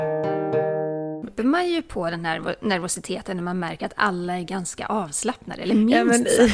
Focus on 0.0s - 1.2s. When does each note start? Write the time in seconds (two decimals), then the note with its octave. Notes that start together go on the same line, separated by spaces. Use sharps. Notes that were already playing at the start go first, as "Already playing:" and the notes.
Already playing: D#3 D4
0.24 G3
0.53 D#3